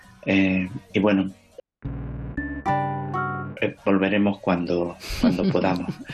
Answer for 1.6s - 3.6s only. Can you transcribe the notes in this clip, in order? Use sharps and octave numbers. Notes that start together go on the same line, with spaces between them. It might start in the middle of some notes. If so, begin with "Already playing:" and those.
A#1 C#3
C#2 C#4 D4 A6
G2 C#3 D4 G4 G5 B5
F#4 C#6 E6 F6